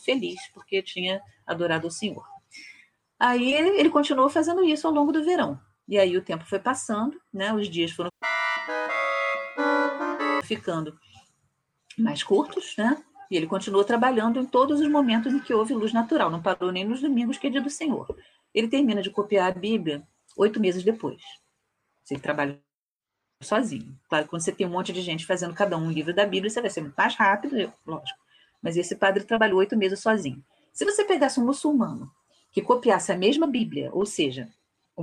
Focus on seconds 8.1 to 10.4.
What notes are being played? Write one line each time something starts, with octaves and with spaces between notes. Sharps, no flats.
E5 F5 A#5 B5 D6 F#6
D#4 B4 D#5 G#5
C#5 E5 F5 D#6
C#4 D4 B4
D4 D#4 F4
D4 G#4 A4 C#5 A5 B5